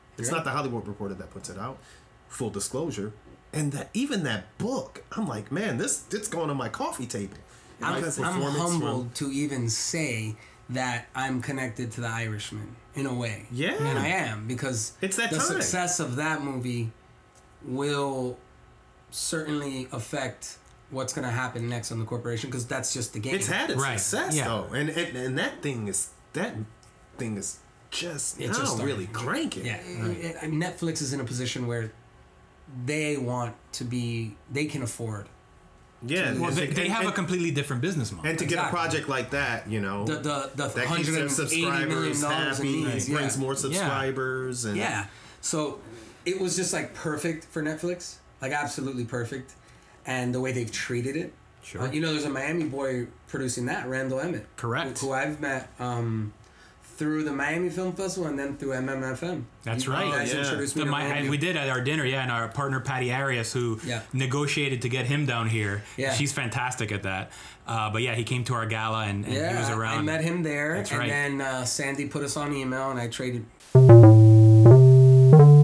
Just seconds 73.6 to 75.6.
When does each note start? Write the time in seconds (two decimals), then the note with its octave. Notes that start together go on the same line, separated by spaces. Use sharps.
73.75 C3
73.89 A#2
74.03 A2
74.66 A#2
74.71 C3
75.33 D#3
75.39 D3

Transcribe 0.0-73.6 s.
It's Yeah. not the Hollywood Reporter that puts it out. Full disclosure. And that even that book, I'm like, man, this it's going on my coffee table. I'm, I'm performance from- humbled to even say that I'm connected to the Irishman in a way. Yeah. and I am because It's that the time. success of that movie will certainly affect what's going to happen next on the corporation because that's just the game. It's had its Right. success Yeah. though, and, and and that thing is that thing is just It now just started. really cranking. Yeah, I mean, Netflix is in a position where they want to be, they can afford yeah. Well, and- they, they and- have a completely different business model. and to get a project like that, you know, the the the that keeps their 180 million subscribers dollars in happy, needs. brings more subscribers, and Yeah. So it was just like perfect for Netflix, like absolutely perfect, and the way they've treated it. Sure. Uh, you know, there's a Miami boy producing that, Randall Emmett. Correct. Who, who I've met um, through the Miami Film Festival and then through MMFM. That's You right. guys Yeah. introduced me The, my, we did at our dinner, yeah, and our partner Patty Arias, who Yeah. negotiated to get him down here. Yeah. she's fantastic at that. Uh, but yeah, he came to our gala and, and Yeah, he was around. I met him there, That's and right. then uh, Sandy put us on email, and I traded